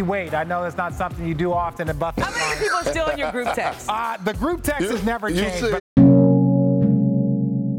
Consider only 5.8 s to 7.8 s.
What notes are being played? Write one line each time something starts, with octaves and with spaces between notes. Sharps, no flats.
C3 F#3 A#3 C#4
C#3 G#3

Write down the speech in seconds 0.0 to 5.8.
you wait. I know that's not something you do often in Buffett. How many people are still in your group text? Uh, the group text has never you changed, see- but